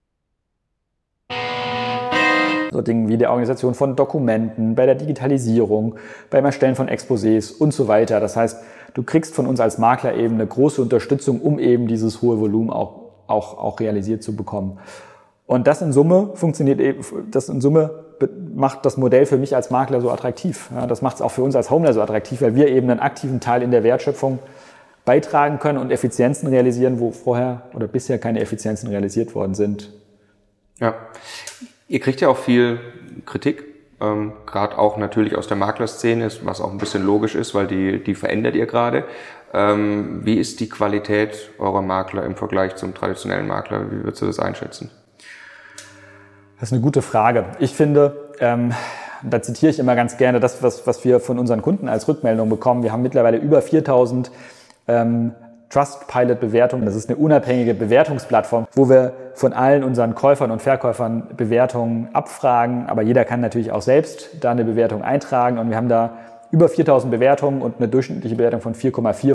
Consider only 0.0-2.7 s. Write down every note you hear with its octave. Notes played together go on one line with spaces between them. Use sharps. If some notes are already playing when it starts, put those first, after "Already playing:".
A#2 G#3 B3
F3 G3 D#4 C5 D#5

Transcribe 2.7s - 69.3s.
so Dingen wie der Organisation von Dokumenten, bei der Digitalisierung, beim Erstellen von Exposés und so weiter. Das heißt, du kriegst von uns als Makler eben eine große Unterstützung, um eben dieses hohe Volumen auch, auch, auch realisiert zu bekommen. Und das in Summe funktioniert eben, das in Summe macht das Modell für mich als Makler so attraktiv. Ja, das macht es auch für uns als Homeler so attraktiv, weil wir eben einen aktiven Teil in der Wertschöpfung beitragen können und Effizienzen realisieren, wo vorher oder bisher keine Effizienzen realisiert worden sind. Ja, Ihr kriegt ja auch viel Kritik, ähm, gerade auch natürlich aus der Maklerszene, was auch ein bisschen logisch ist, weil die, die verändert ihr gerade. Ähm, wie ist die Qualität eurer Makler im Vergleich zum traditionellen Makler? Wie würdest du das einschätzen? Das ist eine gute Frage. Ich finde, ähm, da zitiere ich immer ganz gerne das, was, was wir von unseren Kunden als Rückmeldung bekommen. Wir haben mittlerweile über 4000 ähm, Trustpilot-Bewertung. Das ist eine unabhängige Bewertungsplattform, wo wir von allen unseren Käufern und Verkäufern Bewertungen abfragen. Aber jeder kann natürlich auch selbst da eine Bewertung eintragen. Und wir haben da über 4000 Bewertungen und eine durchschnittliche Bewertung von 4,4